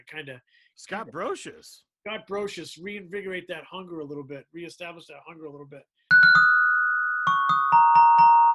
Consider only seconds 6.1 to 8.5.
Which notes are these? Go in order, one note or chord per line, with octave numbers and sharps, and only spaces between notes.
F#6
F6
D#6
C#6
D#6
A#5
A#5
A#5